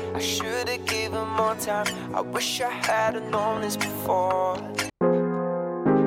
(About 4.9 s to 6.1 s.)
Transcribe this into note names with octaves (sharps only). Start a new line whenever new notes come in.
F3 B3 F4 G#4 C5
D#3 G#3 C4 G4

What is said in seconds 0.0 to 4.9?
I should've given more time. I wish I had've known this before.